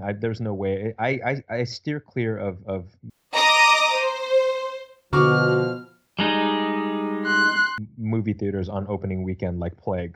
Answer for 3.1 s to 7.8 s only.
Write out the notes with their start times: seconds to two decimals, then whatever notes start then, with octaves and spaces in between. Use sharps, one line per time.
3.34 D#5 A#5 D6 D#6
3.93 C5
5.13 B2 D3 F3 F#4 C#6 D6 F6
6.19 G3 G#3 D#4
7.25 C6 F#6